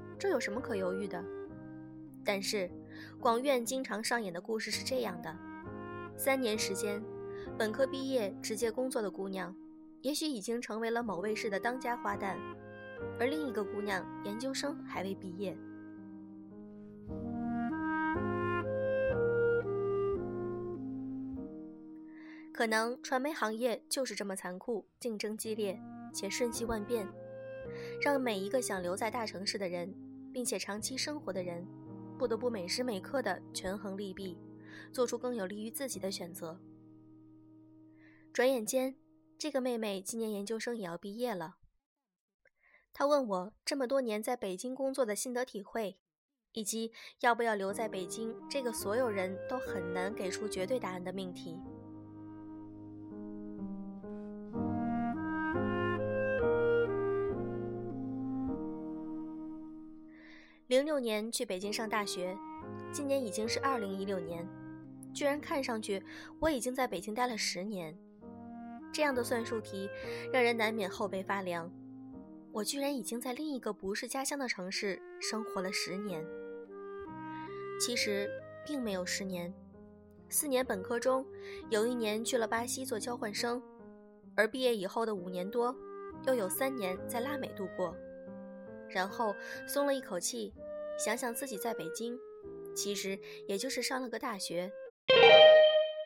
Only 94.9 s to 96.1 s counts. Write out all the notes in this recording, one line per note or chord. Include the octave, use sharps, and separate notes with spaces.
C5
A#4
G5
D#5